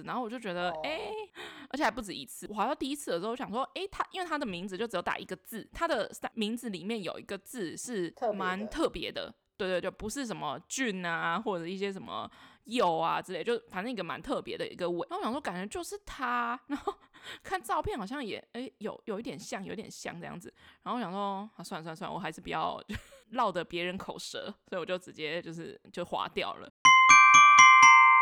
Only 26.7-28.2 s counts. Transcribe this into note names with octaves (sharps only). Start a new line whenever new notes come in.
C6 C7
D6 G6 D7
C6 D6 D7
C6 D6 C7
A#5 C6 C7